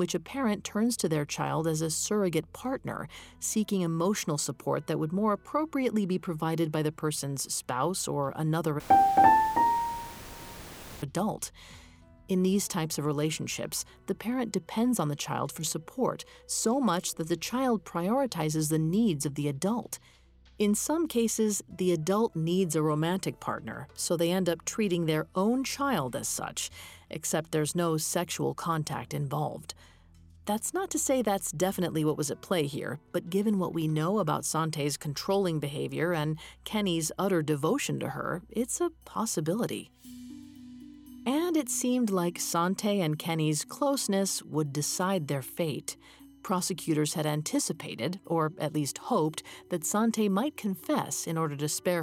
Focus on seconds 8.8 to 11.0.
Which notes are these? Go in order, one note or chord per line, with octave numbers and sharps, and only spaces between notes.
G5
G5
A5
A#5